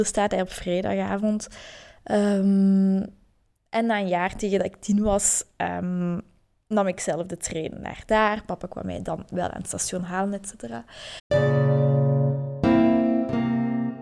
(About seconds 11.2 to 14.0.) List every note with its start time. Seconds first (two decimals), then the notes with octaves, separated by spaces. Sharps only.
11.31 A#2 C#3 D5
12.64 A#3 C4 E4
13.29 C3 A#3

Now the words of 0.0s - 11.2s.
staat op vrijdagavond. Um, en na een jaar, tegen dat ik tien was, um, nam ik zelf de trein naar daar. Papa kwam mij dan wel aan het station halen, et cetera.